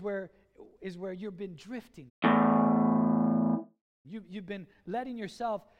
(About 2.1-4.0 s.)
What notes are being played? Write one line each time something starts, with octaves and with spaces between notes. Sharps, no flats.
E2 A2